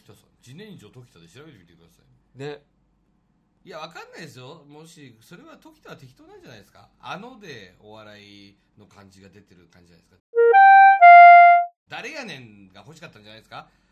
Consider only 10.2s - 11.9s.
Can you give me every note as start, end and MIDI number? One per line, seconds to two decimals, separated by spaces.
10.36 10.51 70
10.53 10.93 79
11.02 11.58 77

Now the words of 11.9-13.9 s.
誰やねんが欲しかったんじゃないですか。